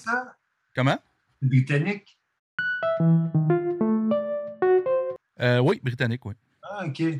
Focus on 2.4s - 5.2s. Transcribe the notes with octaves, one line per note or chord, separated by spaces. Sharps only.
F#6
E5
E3
D#3
F4
A3
D5
F#4
C5